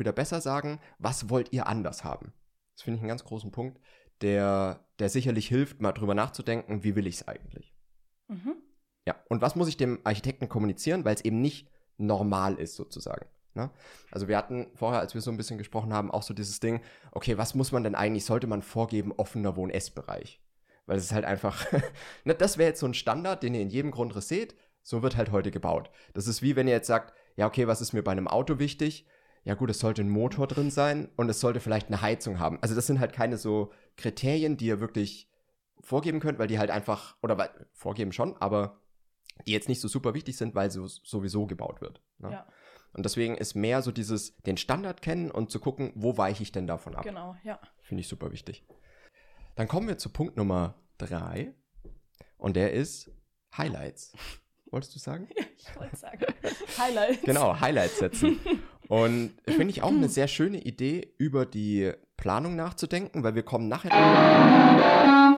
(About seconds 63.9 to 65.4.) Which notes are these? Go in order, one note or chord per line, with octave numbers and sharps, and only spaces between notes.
D#3 E3 G#3 G#5
A2 D#3 G3 F4 G4 D#5
C3 D#3 F#3 A#3
D#3 F#3 B3 C4
F#4 C5 D5 E5 F5 A5
C#4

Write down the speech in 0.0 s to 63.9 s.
wieder besser sagen, was wollt ihr anders haben. Das finde ich einen ganz großen Punkt, der, der sicherlich hilft, mal drüber nachzudenken, wie will ich es eigentlich. Mhm. Ja, und was muss ich dem Architekten kommunizieren, weil es eben nicht normal ist sozusagen. Ne? Also wir hatten vorher, als wir so ein bisschen gesprochen haben, auch so dieses Ding, okay, was muss man denn eigentlich, sollte man vorgeben, offener Wohn-Essbereich? Weil es ist halt einfach, ne, das wäre jetzt so ein Standard, den ihr in jedem Grundriss seht. So wird halt heute gebaut. Das ist wie wenn ihr jetzt sagt, ja, okay, was ist mir bei einem Auto wichtig? Ja gut, es sollte ein Motor drin sein und es sollte vielleicht eine Heizung haben. Also das sind halt keine so Kriterien, die ihr wirklich vorgeben könnt, weil die halt einfach, oder weil, vorgeben schon, aber die jetzt nicht so super wichtig sind, weil so sowieso gebaut wird. Ne? Ja. Und deswegen ist mehr so dieses, den Standard kennen und zu gucken, wo weiche ich denn davon ab. Genau, ja. Finde ich super wichtig. Dann kommen wir zu Punkt Nummer drei. Und der ist Highlights. Wolltest du sagen? Ja, ich wollte sagen. Highlights. Genau, Highlights setzen. Und finde ich auch eine sehr schöne Idee, über die Planung nachzudenken, weil wir kommen nachher